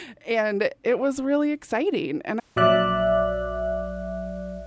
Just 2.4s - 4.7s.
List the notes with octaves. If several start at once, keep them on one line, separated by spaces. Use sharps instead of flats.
A#1 F#3 D5 E5 F#6